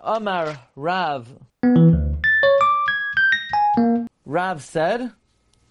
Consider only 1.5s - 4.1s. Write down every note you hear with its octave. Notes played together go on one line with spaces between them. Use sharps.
B3
E3
D2
A6
C#5
D6
G#6
G6
A#6
G#5
A#3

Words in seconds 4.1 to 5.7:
Rav said,